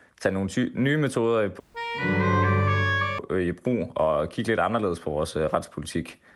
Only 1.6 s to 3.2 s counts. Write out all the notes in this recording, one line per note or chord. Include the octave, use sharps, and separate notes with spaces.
A#4
G2 D3 F#3 B4
C5
D5
C#5
D5